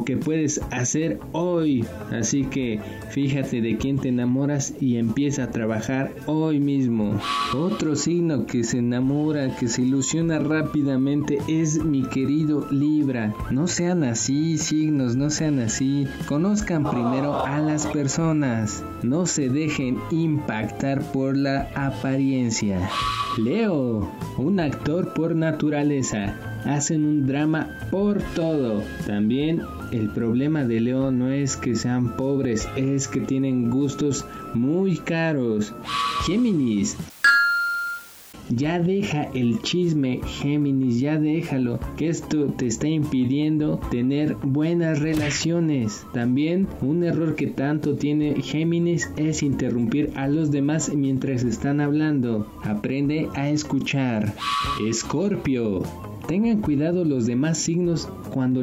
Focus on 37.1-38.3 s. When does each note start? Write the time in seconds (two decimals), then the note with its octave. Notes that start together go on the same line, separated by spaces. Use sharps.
37.24 F6 G#6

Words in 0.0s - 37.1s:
que puedes hacer hoy. Así que fíjate de quién te enamoras y empieza a trabajar hoy mismo. Otro signo que se enamora, que se ilusiona rápidamente es mi querido Libra. No sean así, signos, no sean así. Conozcan primero a las personas. No se dejen impactar por la apariencia. Leo, un actor por naturaleza. Hacen un drama por todo. También el problema de Leo no es que sean pobres, es que tienen gustos muy caros. Géminis,